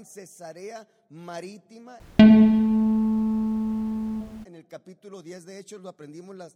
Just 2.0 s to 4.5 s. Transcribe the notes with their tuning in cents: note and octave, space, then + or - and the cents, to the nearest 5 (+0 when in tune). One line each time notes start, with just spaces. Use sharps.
A3 -10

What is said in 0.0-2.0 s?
Cesarea Marítima,